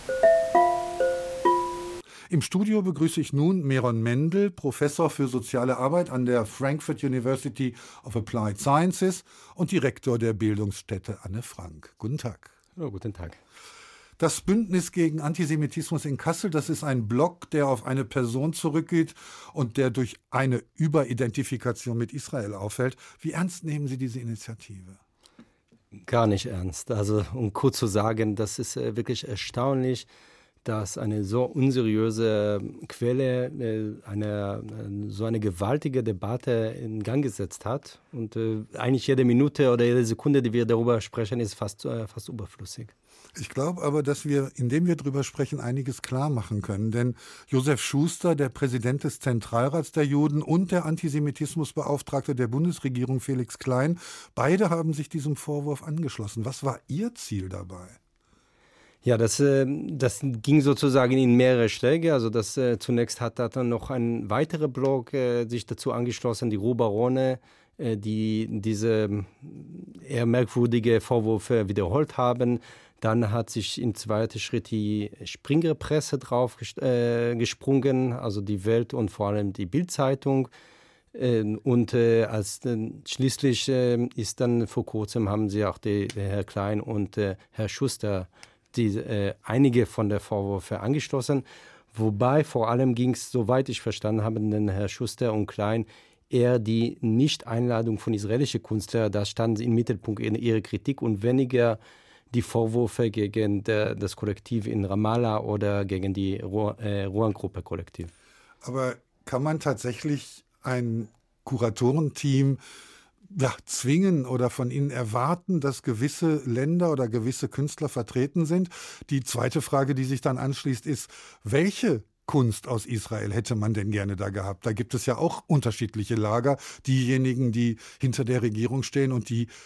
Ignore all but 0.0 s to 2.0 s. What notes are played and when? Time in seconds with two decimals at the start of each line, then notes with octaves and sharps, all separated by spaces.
0.09 C5
0.23 E5
0.55 F4 F5
1.00 C5
1.45 F4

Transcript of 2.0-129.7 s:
Im Studio begrüße ich nun Meron Mendel, Professor für soziale Arbeit an der Frankfurt University of Applied Sciences und Direktor der Bildungsstätte Anne Frank. Guten Tag. Oh, guten Tag. Das Bündnis gegen Antisemitismus in Kassel, das ist ein Block, der auf eine Person zurückgeht und der durch eine Überidentifikation mit Israel auffällt. Wie ernst nehmen Sie diese Initiative? Gar nicht ernst. Also um kurz zu sagen, das ist äh, wirklich erstaunlich, dass eine so unseriöse Quelle äh, eine, äh, so eine gewaltige Debatte in Gang gesetzt hat. Und äh, eigentlich jede Minute oder jede Sekunde, die wir darüber sprechen, ist fast, fast überflüssig. Ich glaube aber, dass wir, indem wir darüber sprechen, einiges klar machen können. Denn Josef Schuster, der Präsident des Zentralrats der Juden und der Antisemitismusbeauftragte der Bundesregierung Felix Klein, beide haben sich diesem Vorwurf angeschlossen. Was war Ihr Ziel dabei? Ja, das, äh, das ging sozusagen in mehrere Schläge. Also das äh, zunächst hat dann noch ein weiterer Blog äh, sich dazu angeschlossen, die Ruhrbarone, äh, die diese eher merkwürdige Vorwürfe wiederholt haben. Dann hat sich im zweiten Schritt die Springer Presse drauf äh, gesprungen, also die Welt und vor allem die Bildzeitung. Und äh, als schließlich äh, ist dann vor kurzem haben sie auch die, Herr Klein und äh, Herr Schuster die, äh, einige von der Vorwürfe angeschlossen. Wobei vor allem ging es, soweit ich verstanden habe, den Herr Schuster und Klein eher die Nicht-Einladung von israelischen Künstlern, das stand im Mittelpunkt ihrer Kritik und weniger die Vorwürfe gegen der, das Kollektiv in Ramallah oder gegen die Ruan-Gruppe Kollektiv. Aber kann man tatsächlich ein Kuratorenteam ja, zwingen oder von ihnen erwarten, dass gewisse Länder oder gewisse Künstler vertreten sind. Die zweite Frage, die sich dann anschließt, ist, welche Kunst aus Israel hätte man denn gerne da gehabt? Da gibt es ja auch unterschiedliche Lager, diejenigen, die hinter der Regierung stehen und die,